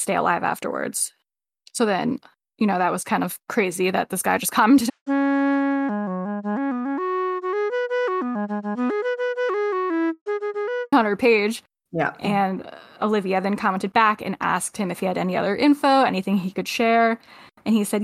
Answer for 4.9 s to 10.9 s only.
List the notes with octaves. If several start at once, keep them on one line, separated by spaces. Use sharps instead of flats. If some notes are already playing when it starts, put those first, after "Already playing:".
C#4
G#3
F#3
G#3
G#3
C#4
B3
C#4
F#4
F#4
G#4
B4
B4
F#4
B3
G#3
G#3
G#3
B3
G#4
B4
B4
B4
F#4
G#4
F#4
E4
G#4
G#4
G#4
B4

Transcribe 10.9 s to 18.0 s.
on her page. Yeah. And Olivia then commented back and asked him if he had any other info, anything he could share. And he said,